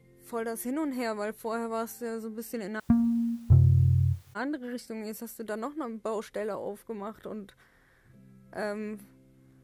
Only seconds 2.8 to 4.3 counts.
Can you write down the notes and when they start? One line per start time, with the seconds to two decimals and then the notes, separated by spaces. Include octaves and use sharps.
2.90 A#3
3.50 F#2 C3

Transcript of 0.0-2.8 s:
voll das Hin und Her, weil vorher warst du ja so ein bisschen in eine